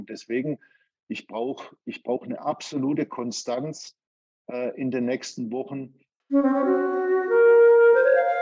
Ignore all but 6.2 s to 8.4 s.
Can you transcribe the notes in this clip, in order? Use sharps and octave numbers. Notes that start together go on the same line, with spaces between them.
C#4
C4
C#4
F#4
A#4
C5
C#5
F5
F5